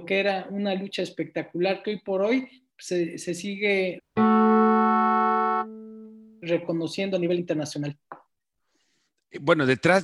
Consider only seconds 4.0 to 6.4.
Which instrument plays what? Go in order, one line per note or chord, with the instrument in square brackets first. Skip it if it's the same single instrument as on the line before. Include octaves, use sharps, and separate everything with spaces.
[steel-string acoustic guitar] A3 [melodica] F#4 A4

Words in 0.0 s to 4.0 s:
que era una lucha espectacular que hoy por hoy se, sigue